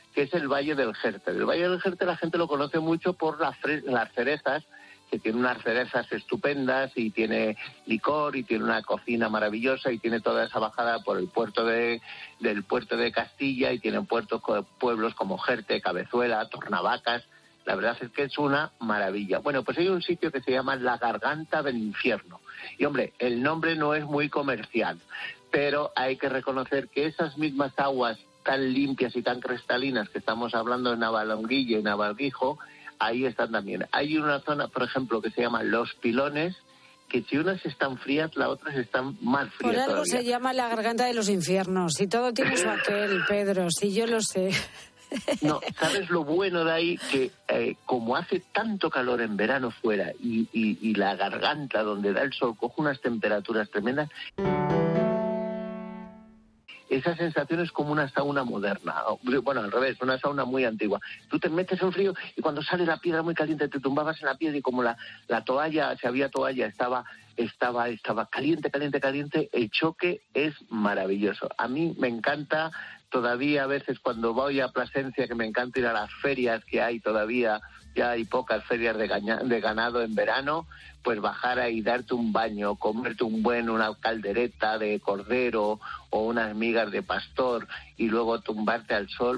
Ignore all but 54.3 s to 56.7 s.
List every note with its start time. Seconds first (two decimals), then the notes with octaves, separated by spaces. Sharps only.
54.38 G3
54.45 D3 F#3
54.69 E3 G3
54.95 F#3 A3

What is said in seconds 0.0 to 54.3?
que es el Valle del Jerte. El Valle del Jerte la gente lo conoce mucho por las, las cerezas, tiene unas cerezas estupendas y tiene licor y tiene una cocina maravillosa y tiene toda esa bajada por el puerto de del puerto de Castilla y tiene puertos pueblos como Jerte, Cabezuela, Tornavacas. La verdad es que es una maravilla. Bueno, pues hay un sitio que se llama La Garganta del Infierno. Y hombre, el nombre no es muy comercial, pero hay que reconocer que esas mismas aguas tan limpias y tan cristalinas que estamos hablando en Navalonguilla y Navalguijo, ahí están también. Hay una zona, por ejemplo, que se llama Los Pilones, que si unas están frías, las otras están más frías Por algo todavía. se llama la Garganta de los Infiernos y todo tiene su aquel, Pedro, si yo lo sé. No, ¿sabes lo bueno de ahí? Que eh, como hace tanto calor en verano fuera y, y- y la garganta donde da el sol coge unas temperaturas tremendas,